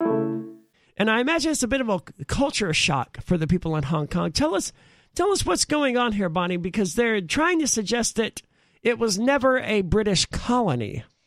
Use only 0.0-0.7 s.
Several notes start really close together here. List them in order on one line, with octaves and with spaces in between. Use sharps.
E4 A3 C#3